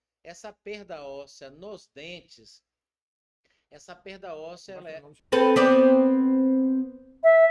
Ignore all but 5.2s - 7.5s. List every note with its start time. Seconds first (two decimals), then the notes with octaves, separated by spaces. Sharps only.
5.32 C4 A4 B4
5.56 B3 C4 D5
7.24 E5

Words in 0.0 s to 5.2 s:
essa perda óssea nos dentes, essa perda óssea, ela é,